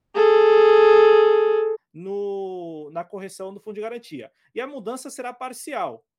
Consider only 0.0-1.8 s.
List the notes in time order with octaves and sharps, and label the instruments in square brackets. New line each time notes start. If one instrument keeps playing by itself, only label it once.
[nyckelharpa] G#4 A4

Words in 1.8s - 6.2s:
no, na correção do fundo de garantia. E a mudança será parcial.